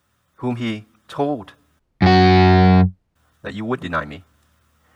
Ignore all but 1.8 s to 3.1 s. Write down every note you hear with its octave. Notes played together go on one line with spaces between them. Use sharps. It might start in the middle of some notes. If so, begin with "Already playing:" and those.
F#2 F#4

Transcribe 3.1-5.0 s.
that you would deny me.